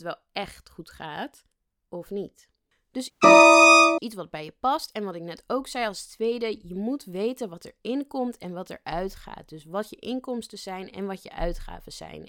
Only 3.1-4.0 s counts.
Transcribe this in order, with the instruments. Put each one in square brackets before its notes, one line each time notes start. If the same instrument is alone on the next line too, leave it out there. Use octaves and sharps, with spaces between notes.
[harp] E4 D5 A#5 [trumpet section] D6 D#6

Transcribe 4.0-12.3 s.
iets wat bij je past. En wat ik net ook zei als tweede, je moet weten wat er inkomt en wat er uitgaat. Dus wat je inkomsten zijn en wat je uitgaven zijn.